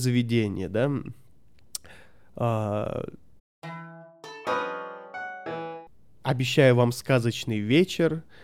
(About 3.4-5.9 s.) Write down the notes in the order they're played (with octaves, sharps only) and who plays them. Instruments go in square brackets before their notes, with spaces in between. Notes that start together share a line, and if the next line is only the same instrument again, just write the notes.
[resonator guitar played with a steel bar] E3
A4
[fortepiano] F3 B4 [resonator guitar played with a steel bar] G3 C#4 D#5
[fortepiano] F#5
E3